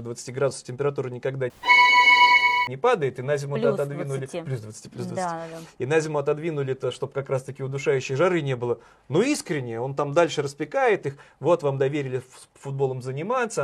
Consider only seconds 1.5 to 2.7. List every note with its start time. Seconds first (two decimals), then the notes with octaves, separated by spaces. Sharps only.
1.65 B5 C#7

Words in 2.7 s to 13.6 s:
не падает, и на зиму Плюс отодвинули... 20. Плюс 20, плюс 20. Да, да. И на зиму отодвинули-то, чтобы как раз-таки удушающей жары не было. Но искренне, он там дальше распекает их. Вот вам доверили футболом заниматься,